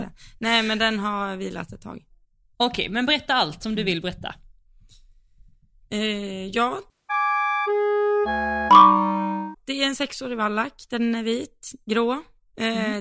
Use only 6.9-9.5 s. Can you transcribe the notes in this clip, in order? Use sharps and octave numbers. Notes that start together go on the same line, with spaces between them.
G#5 D6
G#4
D2 A3 G#5
G3 D#4 B5 C#6 D6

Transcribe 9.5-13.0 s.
det är en sexårig vallack. Den är vit, grå. Eh,